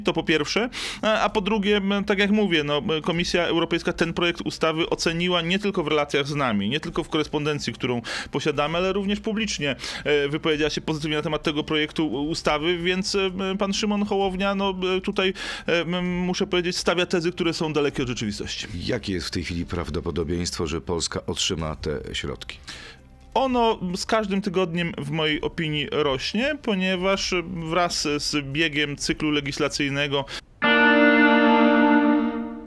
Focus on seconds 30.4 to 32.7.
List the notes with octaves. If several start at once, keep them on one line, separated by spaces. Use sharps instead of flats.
A#3 D4 D#4